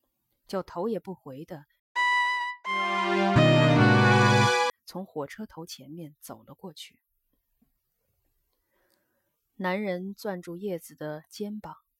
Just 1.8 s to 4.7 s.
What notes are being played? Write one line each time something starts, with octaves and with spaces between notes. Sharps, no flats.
B5
G3 F4 C6
B2 D#3 A#3 D4 D#5
A2 C3 G#3 F#4 B4 G#5 D6